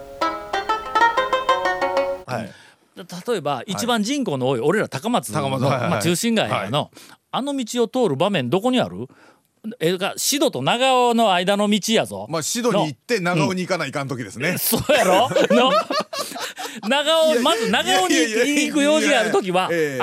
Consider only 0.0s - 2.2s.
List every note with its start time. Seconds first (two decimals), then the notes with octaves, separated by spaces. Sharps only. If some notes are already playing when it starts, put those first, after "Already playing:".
Already playing: C#3
0.21 G#3 E4
0.53 G#3 G4
0.69 A4
0.86 C4
0.95 A4
1.01 A#4
1.17 G#3 C5
1.33 C5
1.49 F#3 C5
1.65 F#4
1.81 F#3 C#4
1.97 C#4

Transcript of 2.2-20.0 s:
はい。例えば、一番人口の多い、俺ら高松の、まあ、中心街の、あの道を通る場面どこにある？えがシドと長尾の間の道やぞ。まあシドに行って長尾に行かないかん時ですね。そうやろ？の長尾、まず長尾に行く用事があるときは、ええ。